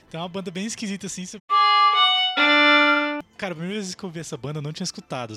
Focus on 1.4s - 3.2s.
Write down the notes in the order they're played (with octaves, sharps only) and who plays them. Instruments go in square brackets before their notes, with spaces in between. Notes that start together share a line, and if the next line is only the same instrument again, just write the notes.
[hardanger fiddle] G#4 [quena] D6
[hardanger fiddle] F#5
[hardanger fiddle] D4 [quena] F6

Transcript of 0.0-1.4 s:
Então é uma banda bem esquisita, assim.